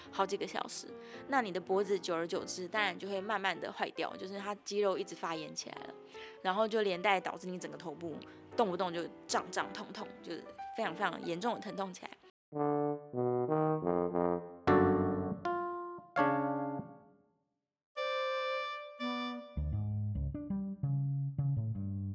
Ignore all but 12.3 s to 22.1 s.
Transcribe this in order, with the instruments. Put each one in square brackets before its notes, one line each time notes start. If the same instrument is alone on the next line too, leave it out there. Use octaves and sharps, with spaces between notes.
[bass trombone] D3
B2
D#3
F2
F2
[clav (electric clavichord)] G1 F#2 D3 F#4 A4 D5
F4
C#3 D4 C#5 F5
[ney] C5 [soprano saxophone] D5
[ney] B3 [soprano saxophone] D5
[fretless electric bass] D2
G#2
C#2
D4
G3
C#3
C#3
A2
G2